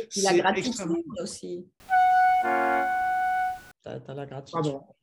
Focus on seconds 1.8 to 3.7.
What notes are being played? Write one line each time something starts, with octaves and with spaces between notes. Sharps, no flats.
F#5
A#3 C#4 F4 F#5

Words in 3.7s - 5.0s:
la gratitude.